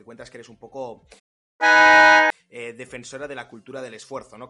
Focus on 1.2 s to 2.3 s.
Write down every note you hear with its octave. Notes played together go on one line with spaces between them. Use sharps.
D#4 B4 G#5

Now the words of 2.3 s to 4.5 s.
eh, defensora de la cultura del esfuerzo, ¿no?